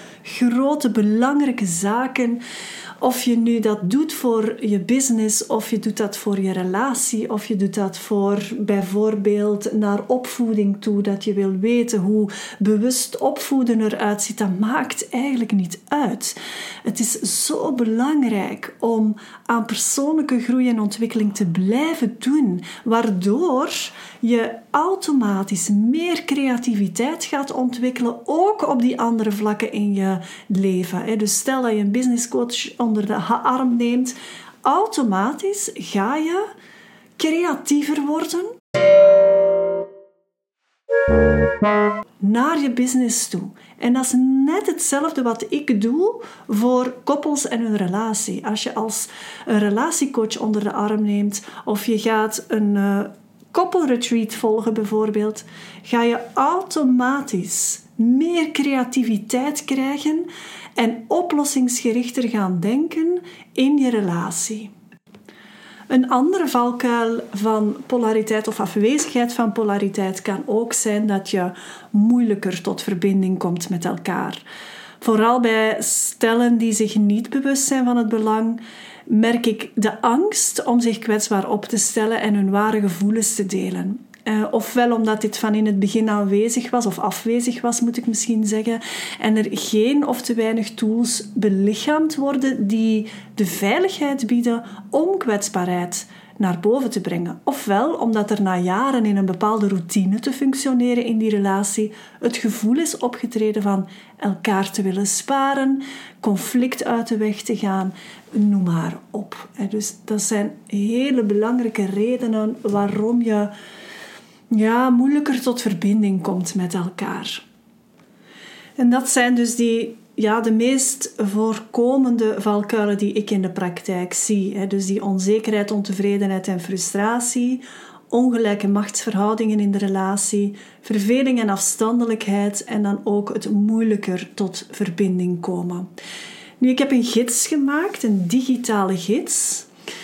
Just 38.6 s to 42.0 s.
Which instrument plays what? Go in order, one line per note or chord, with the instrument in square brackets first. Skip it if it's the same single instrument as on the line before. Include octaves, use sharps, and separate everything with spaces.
[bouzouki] F3 G3 A#3 F4
[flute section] A#4 C#5
[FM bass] D2
[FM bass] G#3 [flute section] E5 C6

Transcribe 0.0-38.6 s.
grote belangrijke zaken of je nu dat doet voor je business, of je doet dat voor je relatie, of je doet dat voor bijvoorbeeld naar opvoeding toe, dat je wil weten hoe bewust opvoeden eruit ziet, dat maakt eigenlijk niet uit. Het is zo belangrijk om aan persoonlijke groei en ontwikkeling te blijven doen, waardoor je automatisch meer creativiteit gaat ontwikkelen, ook op die andere vlakken in je leven. Dus stel dat je een business coach onder de arm neemt, automatisch ga je creatiever worden